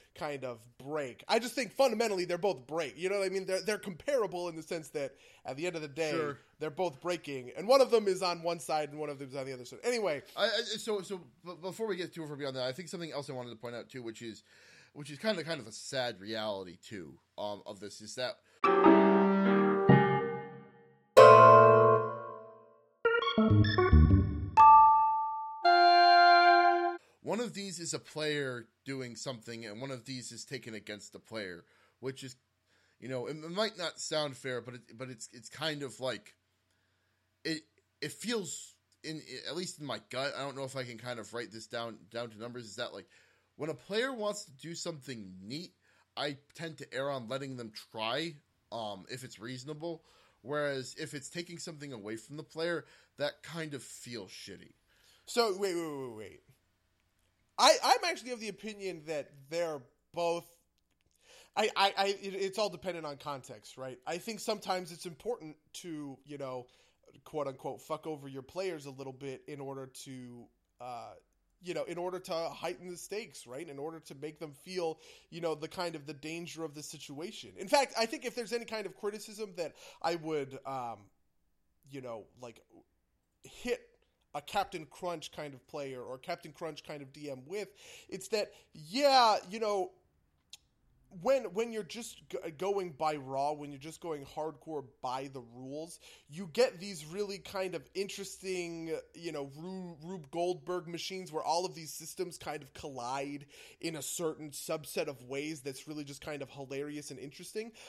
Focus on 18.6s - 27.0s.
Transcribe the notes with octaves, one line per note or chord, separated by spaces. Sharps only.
B2 E3 F#3 G4 D6 E6
G#2 G3 C#4 E4 G#4 E5 A#5
A#2 D#3 A#3 G4
C#3 F#3 G#3 A#4 G#5
A#2 A3 B4 C5
A#4
C#6
A3
G#2
A6
F#4
D#2
G2
A5 D6
F4 F5 G5